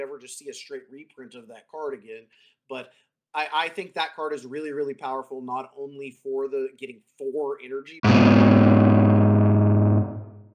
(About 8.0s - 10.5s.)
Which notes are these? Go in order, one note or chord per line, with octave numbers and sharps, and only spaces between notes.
G#2 B2